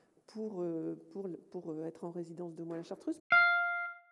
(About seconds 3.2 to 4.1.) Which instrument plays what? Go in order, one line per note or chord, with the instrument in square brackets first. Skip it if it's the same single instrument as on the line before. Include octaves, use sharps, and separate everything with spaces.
[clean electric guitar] F5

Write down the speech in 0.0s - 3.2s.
pour, pour, pour être en résidence de mois à la Chartreuse.